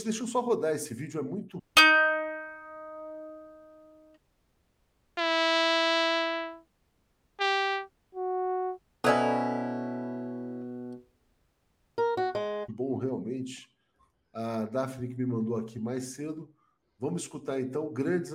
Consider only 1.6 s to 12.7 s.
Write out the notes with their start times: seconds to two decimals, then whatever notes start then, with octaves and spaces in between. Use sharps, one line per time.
1.77 D#4 G6
5.18 E4
7.40 G4
8.15 F#4
9.04 B2 C#4 E4 A4 C5 D5 A#5
11.98 A#4
12.17 F#4
12.35 G#3